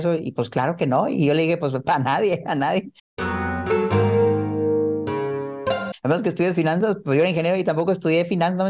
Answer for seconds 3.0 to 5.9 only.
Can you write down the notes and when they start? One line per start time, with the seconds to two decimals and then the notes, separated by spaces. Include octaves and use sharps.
3.18 F2 F#3 B3
3.66 F#3 A4
3.90 G#2 D#3 A#3
5.07 C#3
5.67 C5 F5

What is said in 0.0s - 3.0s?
eso, y pues claro que no. Y yo le dije, pues a nadie, a nadie.